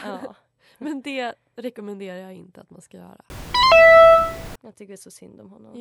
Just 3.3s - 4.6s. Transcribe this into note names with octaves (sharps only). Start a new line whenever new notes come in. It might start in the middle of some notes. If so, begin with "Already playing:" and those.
B5
C6
E5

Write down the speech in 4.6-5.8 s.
jag tycker så synd om honom.